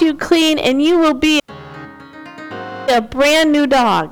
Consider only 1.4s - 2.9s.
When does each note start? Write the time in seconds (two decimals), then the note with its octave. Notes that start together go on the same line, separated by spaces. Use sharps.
1.48 D#2 C#3 G#3 C#4
1.74 D#4
2.00 C#4
2.13 D#4
2.26 F4
2.38 D#4
2.50 G#2 F#3 A#3 C4 F#4 C5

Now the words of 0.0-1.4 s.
you clean, and you will be